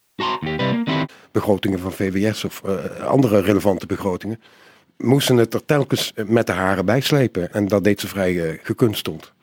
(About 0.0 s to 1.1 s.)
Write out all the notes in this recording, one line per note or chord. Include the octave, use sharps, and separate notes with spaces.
F#4 A5 A#5 C6
D#2 G4
C3 G3 B4
A#3
D3 D#3 C4 E4 G4 A4